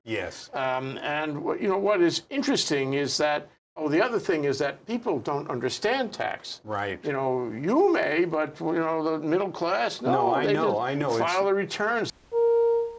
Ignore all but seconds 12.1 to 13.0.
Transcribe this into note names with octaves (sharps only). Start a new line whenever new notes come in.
A#4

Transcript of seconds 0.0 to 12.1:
Yes. Um, and what- you know what is interesting is that oh, the other thing is that people don't understand tax. Right. You know, you may, but you know, the middle class, no. No, I know, I know. It's- File the returns.